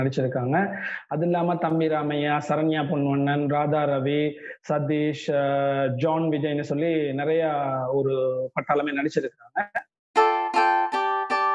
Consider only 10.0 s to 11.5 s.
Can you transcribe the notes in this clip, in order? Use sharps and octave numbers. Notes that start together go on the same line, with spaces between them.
F4 A4 D5 G5
F4 A4 D5 G5
G4 D5 A5
G4 D5 A5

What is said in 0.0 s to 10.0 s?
நடிச்சிருக்காங்க. அது இல்லாம தம்பி ராமையா சரண்யா பொன்வண்ணன் ராதா ரவி சதீஷ் ஜான் விஜய்னு சொல்லி நிறைய ஒரு பட்டாளமே நடிச்சிருக்காங்க.